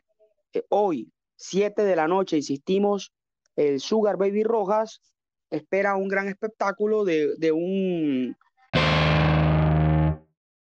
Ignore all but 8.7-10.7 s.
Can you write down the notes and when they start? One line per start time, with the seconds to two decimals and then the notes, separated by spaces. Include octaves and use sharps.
8.75 D#2 C5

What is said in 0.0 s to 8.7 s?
Eh, hoy, 7 de la noche, insistimos, el Sugar Baby Rojas espera un gran espectáculo de, un,